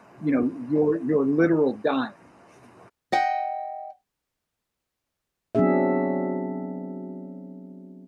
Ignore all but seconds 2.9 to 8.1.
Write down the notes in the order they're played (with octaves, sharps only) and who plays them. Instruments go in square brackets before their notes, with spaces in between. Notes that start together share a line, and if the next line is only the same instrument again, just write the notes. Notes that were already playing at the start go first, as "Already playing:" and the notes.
[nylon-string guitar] D#5 F#5 G5
[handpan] F#3 B3 C4 D4 G#4 E5